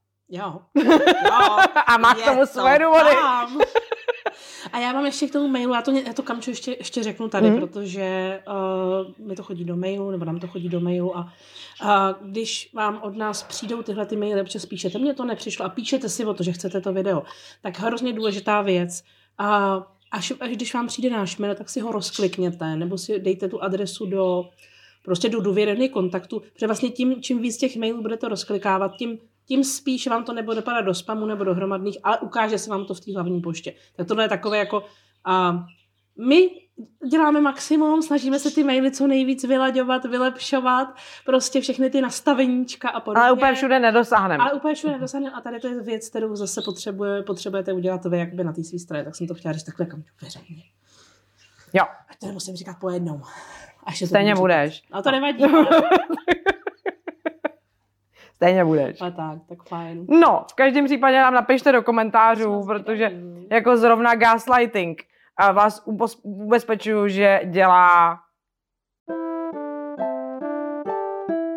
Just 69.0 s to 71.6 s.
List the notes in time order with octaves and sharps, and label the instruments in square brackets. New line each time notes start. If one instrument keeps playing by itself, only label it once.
[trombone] E4 [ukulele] C5 E5
[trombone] D4 [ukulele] A4
[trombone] C4 [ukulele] C5 E5 A5
[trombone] D4 [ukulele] E4
[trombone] G4 [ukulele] A4 D5 A5
[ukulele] E4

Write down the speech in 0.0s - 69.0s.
Jo. jo. A má k tomu to svoje důvody. A já mám ještě k tomu mailu, já to, já to Kamčo ještě, ještě řeknu tady, mm. protože uh, mi to chodí do mailu, nebo nám to chodí do mailu a uh, když vám od nás přijdou tyhle ty maily, občas píšete, mně to nepřišlo a píšete si o to, že chcete to video, tak hrozně důležitá věc. A až, až když vám přijde náš mail, tak si ho rozklikněte, nebo si dejte tu adresu do prostě do důvěrných kontaktů, protože vlastně tím, čím víc těch mailů budete rozklikávat, tím, tím spíš vám to nebude dopadat do spamu nebo do hromadných, ale ukáže se vám to v té hlavní poště. Tak tohle je takové jako... A my děláme maximum, snažíme se ty maily co nejvíc vylaďovat, vylepšovat, prostě všechny ty nastaveníčka a podobně. Ale úplně všude nedosáhneme. Ale úplně všude nedosáhneme a tady to je věc, kterou zase potřebuje, potřebujete udělat vy jakoby na té své straně, tak jsem to chtěla říct takhle kam veřejně. Jo, Ať to nemusím říkat po jednou. Až stejně budeš. A to nevadí. Stejně budeš. Ale tak, tak fajn. No, v každém případě nám napište do komentářů, protože jako zrovna gaslighting a vás upos- ubezpečuju, že dělá